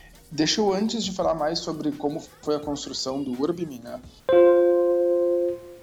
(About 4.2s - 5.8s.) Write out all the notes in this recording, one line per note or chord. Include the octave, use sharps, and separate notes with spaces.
F4 C5